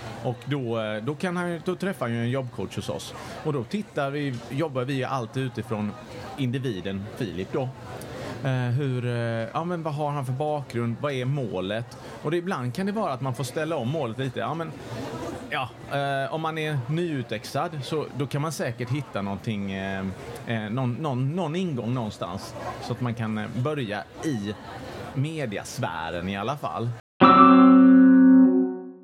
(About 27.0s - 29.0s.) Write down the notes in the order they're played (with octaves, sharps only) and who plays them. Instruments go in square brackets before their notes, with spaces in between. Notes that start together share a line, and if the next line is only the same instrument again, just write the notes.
[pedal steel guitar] F#3 C4 D6 E6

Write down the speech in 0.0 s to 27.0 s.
Och då, eh, då, kan han, ju- då träffar han ju en jobbcoach hos oss. Och då tittar vi, jobbar vi alltid utifrån individen Filip då. Eh, hur, eh, ja, men vad har han för bakgrund? Vad är målet? Och det, ibland kan det vara att man får ställa om målet lite. Ja, men Ja, eh, om man är nyutexad så då kan man säkert hitta någonting, eh, eh någon, någon, någon ingång någonstans så att man kan eh, börja i mediasfären i alla fall.